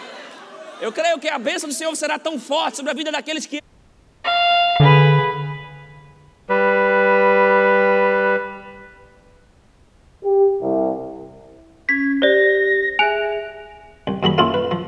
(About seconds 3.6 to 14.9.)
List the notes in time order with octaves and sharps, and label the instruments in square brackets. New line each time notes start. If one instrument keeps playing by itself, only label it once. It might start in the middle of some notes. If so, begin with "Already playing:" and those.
[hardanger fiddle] F5
[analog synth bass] D3 [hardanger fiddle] G#4 B4
[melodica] G3 B4
[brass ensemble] G4
C2
[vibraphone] C#4 [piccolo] G#6 [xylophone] B6
[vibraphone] G4 [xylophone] C5 D5 [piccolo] A#6
[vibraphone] G#4 E5 [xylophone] G#5 D7 F7 [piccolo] F#6
[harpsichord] C2
D#2 F#3 G#4 B5
A3 A#3 C#4 E4 F4
B4
F3